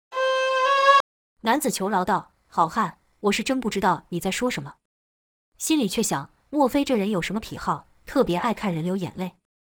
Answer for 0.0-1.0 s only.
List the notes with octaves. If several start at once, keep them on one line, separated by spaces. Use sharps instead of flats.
C5
C#5